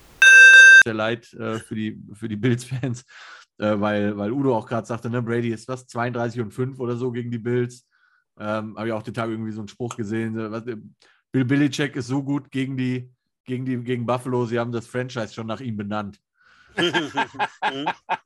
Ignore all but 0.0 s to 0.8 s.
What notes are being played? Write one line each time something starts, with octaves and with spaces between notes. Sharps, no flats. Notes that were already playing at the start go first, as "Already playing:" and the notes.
G6 E7
G6